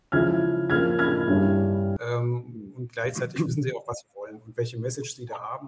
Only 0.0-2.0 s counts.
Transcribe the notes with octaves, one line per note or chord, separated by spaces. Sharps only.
C#3 F3 G#3 E4 F6 G#6
C#3 F3 A#3 F4 F6 G#6
F6 G#6
G2 G3 C#4 E4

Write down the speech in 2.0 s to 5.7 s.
Ähm, und gleichzeitig wissen sie auch, was sie wollen und welche Message sie da haben